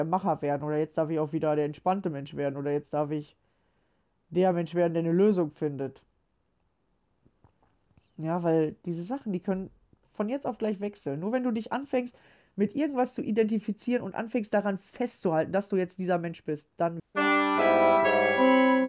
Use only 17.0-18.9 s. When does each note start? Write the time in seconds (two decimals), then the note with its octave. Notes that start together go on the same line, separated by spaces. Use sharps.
17.17 G3 D4
17.57 G#2 B3 E4 E5
18.03 G#2 E4 C#5
18.37 C4 B5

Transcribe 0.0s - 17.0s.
Macher werden oder jetzt darf ich auch wieder der entspannte Mensch werden oder jetzt darf ich der Mensch werden, der eine Lösung findet. Ja, weil diese Sachen, die können von jetzt auf gleich wechseln. Nur wenn du dich anfängst, mit irgendwas zu identifizieren und anfängst daran festzuhalten, dass du jetzt dieser Mensch bist, dann